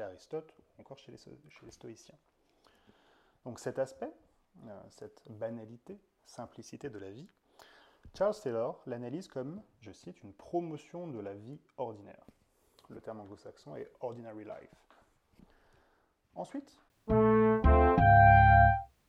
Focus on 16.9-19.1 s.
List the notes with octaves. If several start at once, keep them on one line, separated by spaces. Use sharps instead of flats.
A#1 A3
D2 F3 A3 C4
C#2 G#2 F5 G5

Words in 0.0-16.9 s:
Aristote ou encore chez les, stoïciens. Donc cet aspect, euh, cette banalité, simplicité de la vie, Charles Taylor l'analyse comme, je cite, une promotion de la vie ordinaire. Le terme anglo-saxon est ordinary life. Ensuite,